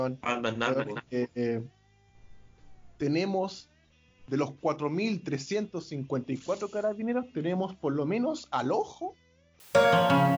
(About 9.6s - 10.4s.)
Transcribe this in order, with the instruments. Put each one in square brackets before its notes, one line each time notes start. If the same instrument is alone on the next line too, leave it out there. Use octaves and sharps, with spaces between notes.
[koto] A#3 [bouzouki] C#5 F5
[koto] F3
C#3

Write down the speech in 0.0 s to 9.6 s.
Andan narcos. Eh, eh, tenemos de los 4.354 carabineros, tenemos por lo menos al ojo,